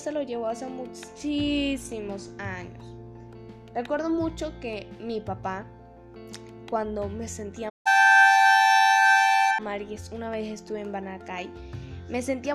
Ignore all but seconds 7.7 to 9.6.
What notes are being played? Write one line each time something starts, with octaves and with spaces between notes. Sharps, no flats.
G5 A5